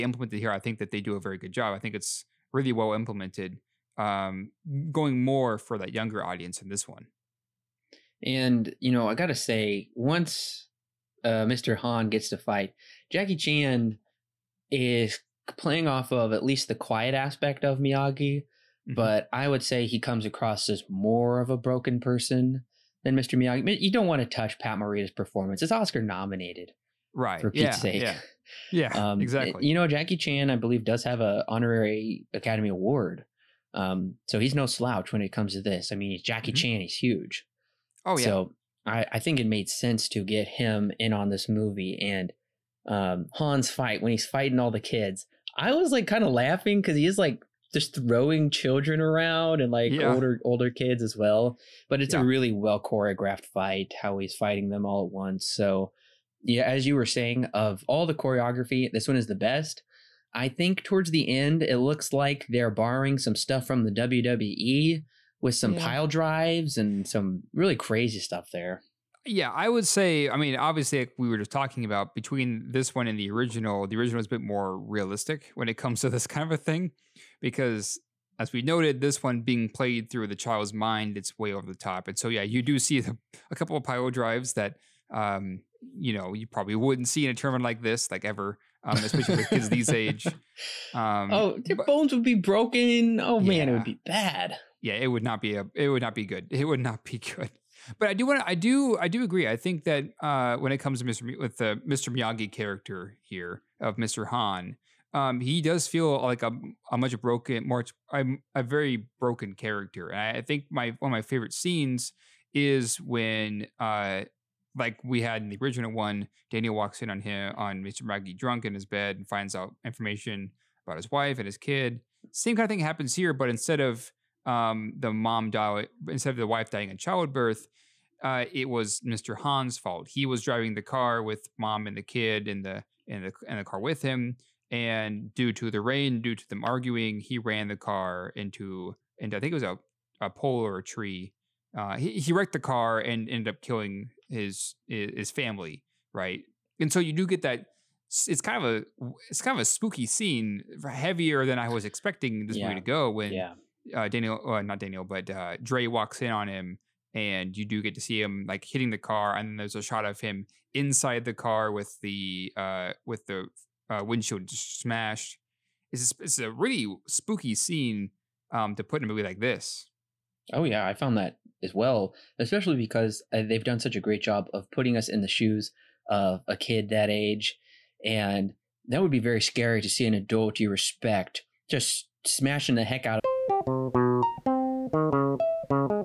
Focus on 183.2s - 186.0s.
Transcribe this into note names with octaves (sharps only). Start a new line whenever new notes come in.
C5
G4
C3
B2
A#5
C4
D#3
C#3
E5
C#3
G#3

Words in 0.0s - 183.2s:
implement it here, I think that they do a very good job. I think it's really well implemented, um, going more for that younger audience in this one. And, you know, I got to say, once uh, Mr. Han gets to fight, Jackie Chan is playing off of at least the quiet aspect of Miyagi, Mhm. but I would say he comes across as more of a broken person than Mr. Miyagi. You don't want to touch Pat Morita's performance. It's Oscar nominated. Right. for Pete's yeah, sake. Yeah. Yeah. Um, exactly. You know, Jackie Chan, I believe, does have a honorary Academy Award. Um, so he's no slouch when it comes to this. I mean, he's Jackie Mhm. Chan. He's huge. oh yeah. So I, I think it made sense to get him in on this movie and um, Han's fight when he's fighting all the kids. I was like kind of laughing because he is like just throwing children around and like Yeah. older older kids as well. But it's Yeah. a really well choreographed fight. How he's fighting them all at once. So yeah, as you were saying, of all the choreography, this one is the best. I think towards the end, it looks like they're borrowing some stuff from the WWE with some Yeah. pile drives and some really crazy stuff there. Yeah, I would say. I mean, obviously, like we were just talking about between this one and the original. The original is a bit more realistic when it comes to this kind of a thing, because as we noted, this one being played through the child's mind, it's way over the top. And so, yeah, you do see the, a couple of pile drives that, um, you know, you probably wouldn't see in a tournament like this, like ever, um, especially with kids these age. Um, oh, their but- bones would be broken. Oh man, it would be bad. yeah, it would not be a it would not be good. It would not be good. But I do want to, I do I do agree. I think that uh, when it comes to Mr. With the Mr. Miyagi character here of Mr. Han, um, he does feel like a, a much broken, more a, a very broken character. And I, I think my one of my favorite scenes is when uh, like we had in the original one, Daniel walks in on him on Mr. Miyagi drunk in his bed and finds out information about his wife and his kid. Same kind of thing happens here, but instead of um, the mom die instead of the wife dying in childbirth, uh, it was Mr. Han's fault. He was driving the car with mom and the kid in the in the in the car with him, and due to the rain, due to them arguing, he ran the car into and I think it was a, a pole or a tree. Uh, he, he wrecked the car and ended up killing his his family, right? And so you do get that. It's kind of a it's kind of a spooky scene, heavier than I was expecting this Yeah. movie to go. When Yeah. uh, Daniel, uh, not Daniel, but uh, Dre walks in on him, and you do get to see him like hitting the car, and there's a shot of him inside the car with the uh, with the uh, windshield smashed. It's it's a really spooky scene um, to put in a movie like this. Oh yeah, I found that as well, especially because uh, they've done such a great job of putting us in the shoes of a kid that age, and that would be very scary to see an adult you respect just smashing the heck out